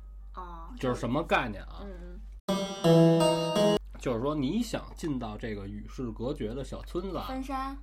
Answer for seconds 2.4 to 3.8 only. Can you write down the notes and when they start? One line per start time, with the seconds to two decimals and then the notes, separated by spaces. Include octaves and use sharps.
2.49 G3
2.84 E3
3.20 D#4
3.56 G#3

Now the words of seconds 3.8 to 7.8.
就是说你想进到这个与世隔绝的小村子，翻山？